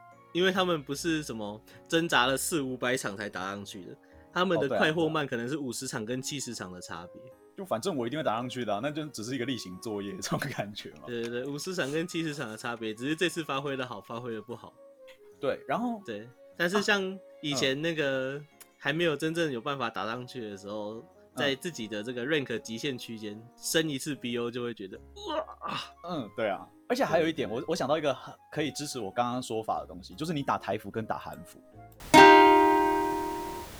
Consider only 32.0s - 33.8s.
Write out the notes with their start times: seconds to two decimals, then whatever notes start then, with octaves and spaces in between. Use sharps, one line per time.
32.14 D#4 F4 G4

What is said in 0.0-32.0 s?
因为他们不是什么挣扎了四五百场才打上去的，他们的快或慢可能是五十场跟七十场的差别。就反正我一定会打上去的，啊，那就只是一个例行作业这种感觉嘛。对对对，五十场跟七十场的差别，只是这次发挥的好，发挥的不好。对，然后对，但是像以前那个还没有真正有办法打上去的时候，嗯、在自己的这个 rank 极限区间升一次 BO 就会觉得哇，嗯，对啊。而且还有一点，我我想到一个可以支持我刚刚说法的东西，就是你打台服跟打韩服，